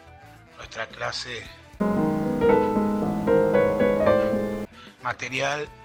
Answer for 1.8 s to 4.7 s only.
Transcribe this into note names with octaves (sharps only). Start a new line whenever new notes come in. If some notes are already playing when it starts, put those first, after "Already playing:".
Already playing: F#2 G#3 B3
D#3
B3
A#4
G#2 A4 B4
G#3
A1
D#3 A#4 C5
G#2 B4 C#5
G#3 B4 C#5
D#5
A2 C5 D5
G#3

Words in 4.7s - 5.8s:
material